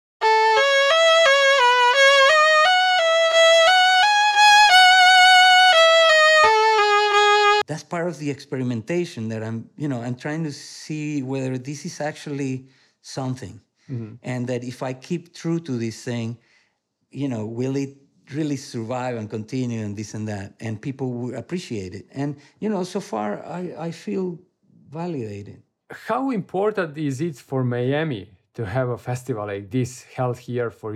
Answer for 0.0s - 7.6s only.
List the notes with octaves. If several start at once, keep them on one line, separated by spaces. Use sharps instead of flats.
A4
C#5
E5
C#5
B4
C#5
D#5
F#5
E5
E5
F#5
G#5
G#5
F#5
E5
D#5
A4
G#4
G#4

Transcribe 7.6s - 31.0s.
That's part of the experimentation that I'm, you know, I'm trying to see whether this is actually something. Mm-hmm. And that if I keep true to this thing, you know, will it really survive and continue and this and that? And people will appreciate it. And, you know, so far I, I feel validated. How important is it for Miami to have a festival like this held here for